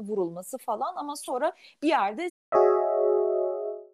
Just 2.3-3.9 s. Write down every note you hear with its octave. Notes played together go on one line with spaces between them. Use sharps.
F#4 G#4 C#5 D#5 E5